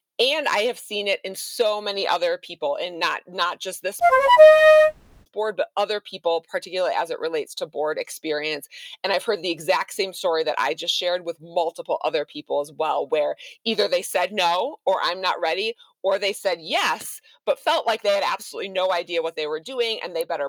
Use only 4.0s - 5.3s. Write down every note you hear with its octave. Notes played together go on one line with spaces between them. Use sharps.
F5
C5
C#5
B5
D#5